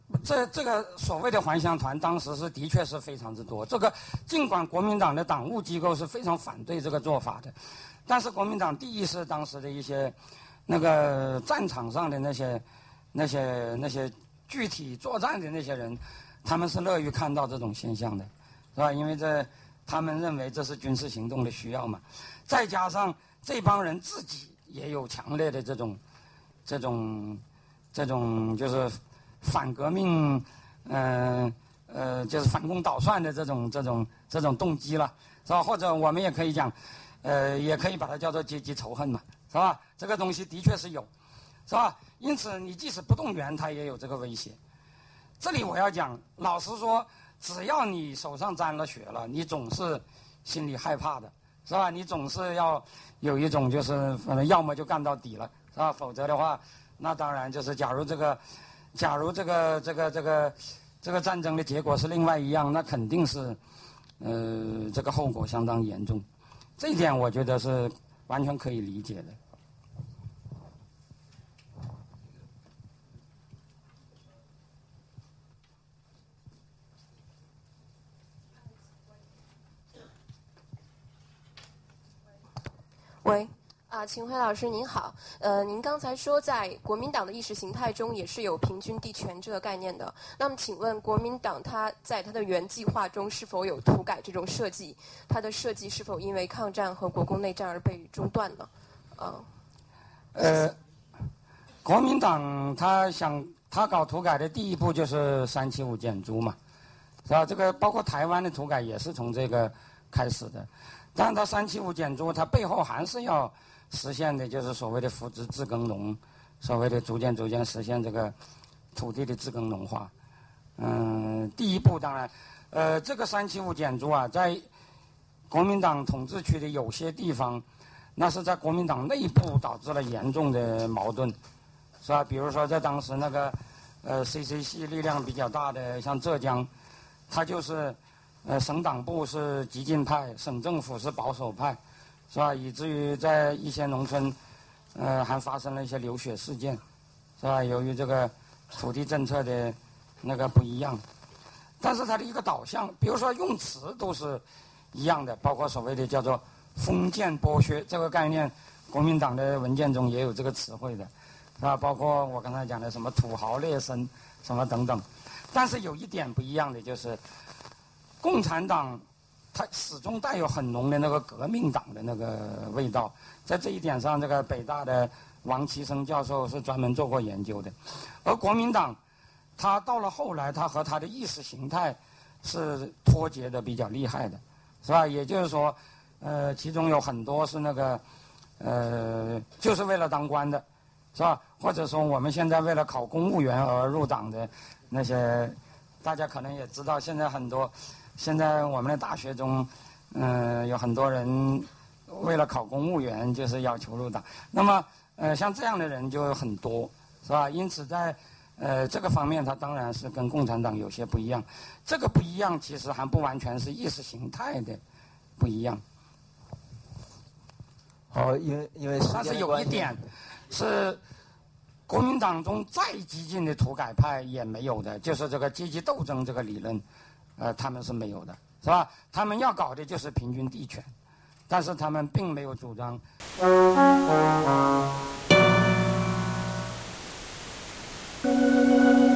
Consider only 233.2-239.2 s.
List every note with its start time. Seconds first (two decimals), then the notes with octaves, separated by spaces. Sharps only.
233.39 F#3
233.75 C#4
234.08 D#3
234.44 C#3
235.30 A#1 F#3 D5
238.24 B3 C#4 F#5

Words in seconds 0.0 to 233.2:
这这个所谓的还乡团，当时是的确是非常之多。这个尽管国民党的党务机构是非常反对这个做法的，但是国民党第一是当时的一些那个战场上的那些那些那些具体作战的那些人，他们是乐于看到这种现象的，是吧？因为这。他们认为这是军事行动的需要嘛，再加上这帮人自己也有强烈的这种、这种、这种就是反革命，嗯呃，就是反攻倒算的这种、这种、这种动机了，是吧？或者我们也可以讲，呃，也可以把它叫做阶级仇恨嘛，是吧？这个东西的确是有，是吧？因此，你即使不动员，他也有这个威胁。这里我要讲，老实说。只要你手上沾了血了，你总是心里害怕的，是吧？你总是要有一种就是，反正要么就干到底了，是吧？否则的话，那当然就是，假如这个，假如这个这个这个这个战争的结果是另外一样，那肯定是，呃，这个后果相当严重。这一点我觉得是完全可以理解的。喂。啊，秦晖老师您好，呃，您刚才说在国民党的意识形态中也是有平均地权这个概念的，那么请问国民党它在它的原计划中是否有土改这种设计？它的设计是否因为抗战和国共内战而被中断呢？啊，呃，国民党他想他搞土改的第一步就是三七五减租嘛，是吧？这个包括台湾的土改也是从这个开始的，但是他三七五减租，它背后还是要。实现的就是所谓的扶植自耕农，所谓的逐渐逐渐实现这个土地的自耕农化。嗯，第一步当然，呃，这个三七五减租啊，在国民党统治区的有些地方，那是在国民党内部导致了严重的矛盾，是吧？比如说在当时那个 呃 CC 系力量比较大的像浙江，它就是呃省党部是激进派，省政府是保守派。是吧？以至于在一些农村，呃，还发生了一些流血事件，是吧？由于这个土地政策的那个不一样，但是它的一个导向，比如说用词都是一样的，包括所谓的叫做“封建剥削”这个概念，国民党的文件中也有这个词汇的，是吧？包括我刚才讲的什么土豪劣绅什么等等，但是有一点不一样的就是，共产党。它始终带有很浓的那个革命党的那个味道，在这一点上，这个北大的王其生教授是专门做过研究的。而国民党，他到了后来，他和他的意识形态是脱节的比较厉害的，是吧？也就是说，呃，其中有很多是那个，呃，就是为了当官的，是吧？或者说我们现在为了考公务员而入党的那些，大家可能也知道，现在很多。现在我们的大学中，嗯，有很多人为了考公务员，就是要求入党。那么，呃，像这样的人就很多，是吧？因此，在呃这个方面，他当然是跟共产党有些不一样。这个不一样，其实还不完全是意识形态的不一样。哦，因为因为但是有一点是国民党中再激进的土改派也没有的，就是这个阶级斗争这个理论。呃，他们是没有的，是吧？他们要搞的就是平均地权，但是他们并没有主张